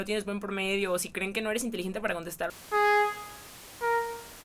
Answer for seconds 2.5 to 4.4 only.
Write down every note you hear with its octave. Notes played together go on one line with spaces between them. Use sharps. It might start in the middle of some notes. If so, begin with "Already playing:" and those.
G#4
A#4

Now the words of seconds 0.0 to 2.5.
no tienes buen promedio o si creen que no eres inteligente para contestar